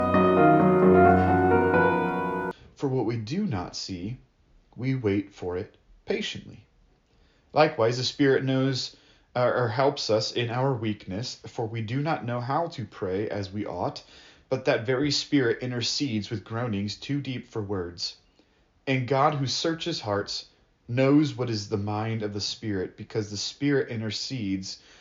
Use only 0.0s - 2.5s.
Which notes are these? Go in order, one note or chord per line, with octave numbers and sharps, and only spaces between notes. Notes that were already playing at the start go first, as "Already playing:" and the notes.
Already playing: F#2 B3 D#5
F#3 D#5
D#3 F4
F#3
F#2
F4
F#2 F#4
F3 F#4
B3 A#4
F3 B4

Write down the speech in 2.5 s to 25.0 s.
for what we do not see, we wait for it patiently. Likewise, the Spirit knows uh, or helps us in our weakness, for we do not know how to pray as we ought, but that very Spirit intercedes with groanings too deep for words. And God, who searches hearts, knows what is the mind of the Spirit, because the Spirit intercedes